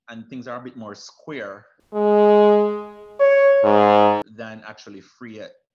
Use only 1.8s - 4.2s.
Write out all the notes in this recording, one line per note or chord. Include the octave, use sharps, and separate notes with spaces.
G#3
C#5
G#2